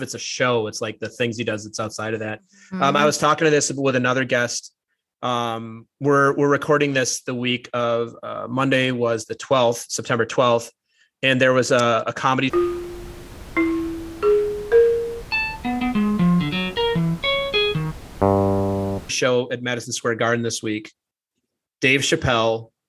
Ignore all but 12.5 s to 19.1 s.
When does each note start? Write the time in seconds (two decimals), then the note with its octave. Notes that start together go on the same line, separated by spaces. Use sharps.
12.53 F4
13.57 E4
14.23 G#4
14.72 A#4
15.32 A5
15.65 B3
15.81 B3
15.95 G#3
16.19 F3
16.41 D3
16.52 F#3
16.77 A#4
16.95 E3
17.24 C#5
17.54 G#4
17.75 D#3
18.22 G2